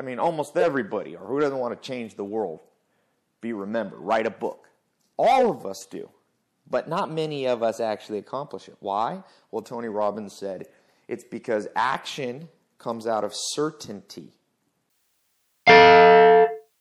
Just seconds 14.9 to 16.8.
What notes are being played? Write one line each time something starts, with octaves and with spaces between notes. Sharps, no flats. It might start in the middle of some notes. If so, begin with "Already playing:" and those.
A4 F5